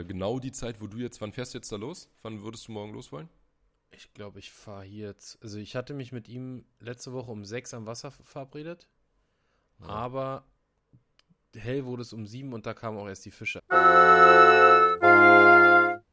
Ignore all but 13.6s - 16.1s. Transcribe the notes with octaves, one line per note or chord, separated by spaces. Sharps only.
F2 F3 F#4 A4 F#5 E6
G#2 F4 F5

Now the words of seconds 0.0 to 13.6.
genau die Zeit, wo du jetzt, wann fährst du jetzt da los? Wann würdest du morgen los wollen? Ich glaube, ich fahre hier jetzt. Also ich hatte mich mit ihm letzte Woche um sechs am Wasser verabredet. Ja. Aber hell wurde es um sieben und da kamen auch erst die Fische.